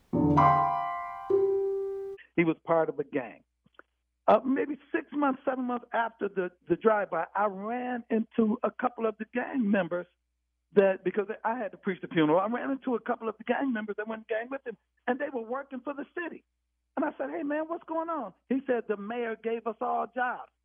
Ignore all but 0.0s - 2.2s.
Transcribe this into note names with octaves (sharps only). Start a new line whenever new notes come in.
E2 D3
F5 G5 B5 C6 D6
G4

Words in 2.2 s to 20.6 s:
He was part of a gang. Uh, maybe six months, seven months after the, the drive-by, I ran into a couple of the gang members that, because I had to preach the funeral, I ran into a couple of the gang members that went gang with him, and they were working for the city. And I said, hey, man, what's going on? He said, the mayor gave us all jobs.